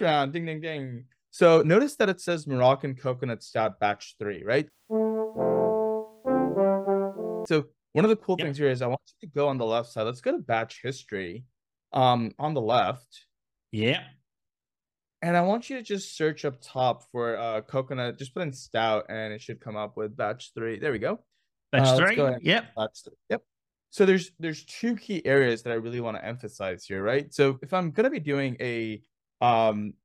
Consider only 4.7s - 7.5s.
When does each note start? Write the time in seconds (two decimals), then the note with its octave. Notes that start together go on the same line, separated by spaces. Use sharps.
4.91 A3
5.35 C2 C3 F3 A3
6.25 D2 D3 F3 C4
6.55 G3
6.85 G3
7.15 F3 A3